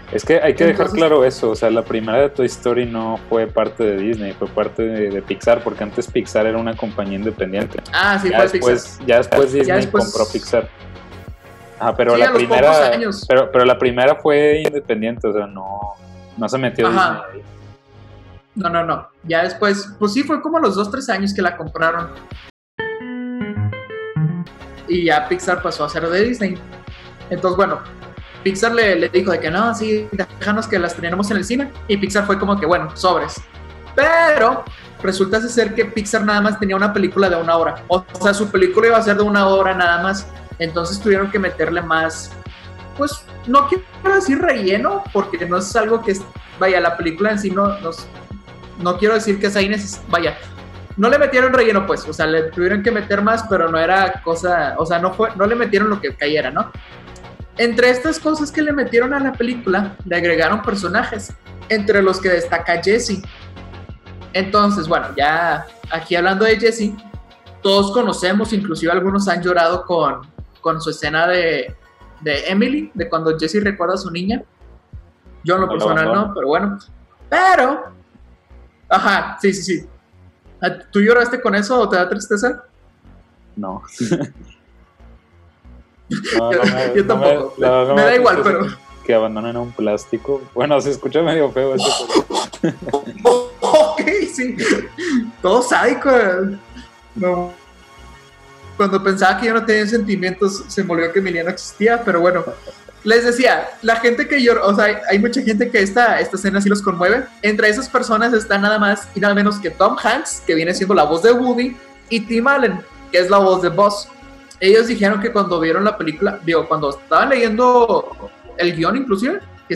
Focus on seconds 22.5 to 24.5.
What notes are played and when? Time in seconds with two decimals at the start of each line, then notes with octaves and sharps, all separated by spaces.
22.79 A4
23.00 B3
23.41 G#3
23.56 G#2
23.73 C5
23.90 A4
24.16 D#3
24.29 F3